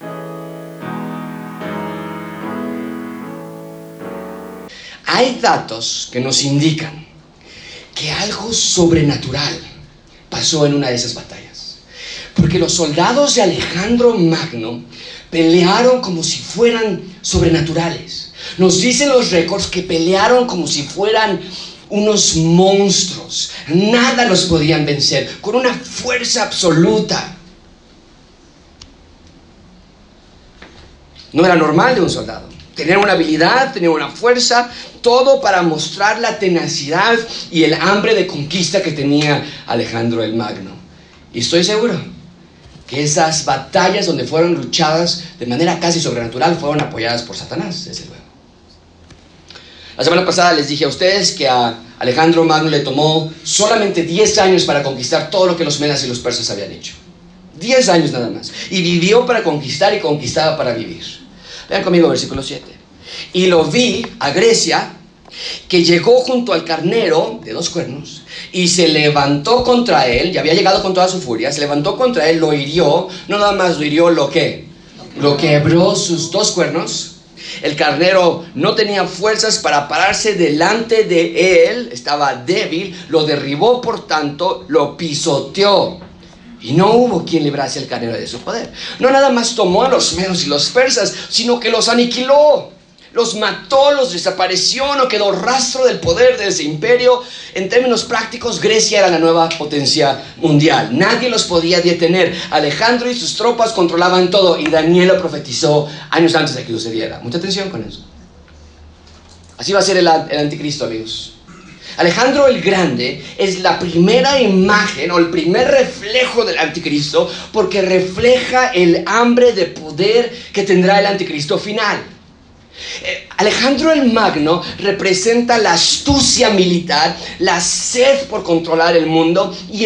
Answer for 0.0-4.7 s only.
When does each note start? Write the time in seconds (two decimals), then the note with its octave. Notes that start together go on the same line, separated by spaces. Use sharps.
0.01 E3 A3 C#4 G#4 D#5
0.81 E2 B2 G#3 D#4
1.60 F#2 E3 G#3 D#4 G#4
2.41 A2 G#3 B3 E4 G#4
3.20 E3 A3 C#4
3.99 D#2 D#3 F#3 A3 C#4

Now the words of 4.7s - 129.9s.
Hay datos que nos indican que algo sobrenatural pasó en una de esas batallas. Porque los soldados de Alejandro Magno pelearon como si fueran sobrenaturales. Nos dicen los récords que pelearon como si fueran unos monstruos. Nada los podían vencer, con una fuerza absoluta. No era normal de un soldado. Tener una habilidad, tener una fuerza, todo para mostrar la tenacidad y el hambre de conquista que tenía Alejandro el Magno. Y estoy seguro que esas batallas donde fueron luchadas de manera casi sobrenatural fueron apoyadas por Satanás, desde luego. La semana pasada les dije a ustedes que a Alejandro Magno le tomó solamente 10 años para conquistar todo lo que los medas y los persas habían hecho. 10 años nada más. Y vivió para conquistar y conquistaba para vivir. Vean conmigo versículo 7. Y lo vi a Grecia, que llegó junto al carnero de dos cuernos y se levantó contra él, ya había llegado con toda su furia, se levantó contra él, lo hirió, no nada más lo hirió, lo que, lo quebró sus dos cuernos. El carnero no tenía fuerzas para pararse delante de él, estaba débil, lo derribó, por tanto, lo pisoteó. Y no hubo quien librase al carnero de su poder. No nada más tomó a los medos y los persas, sino que los aniquiló los mató, los desapareció, no quedó rastro del poder de ese imperio. En términos prácticos, Grecia era la nueva potencia mundial. Nadie los podía detener. Alejandro y sus tropas controlaban todo y Daniel lo profetizó años antes de que sucediera. Mucha atención con eso. Así va a ser el, el anticristo, amigos. Alejandro el Grande es la primera imagen o el primer reflejo del anticristo porque refleja el hambre de poder que tendrá el anticristo final. Eh, Alejandro el Magno representa la astucia militar, la sed por controlar el mundo y